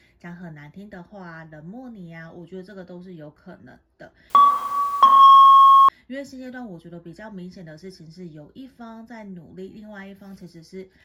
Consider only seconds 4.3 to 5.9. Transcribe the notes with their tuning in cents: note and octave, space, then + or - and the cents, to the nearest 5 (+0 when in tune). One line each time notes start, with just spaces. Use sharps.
C#6 +40
C#6 -30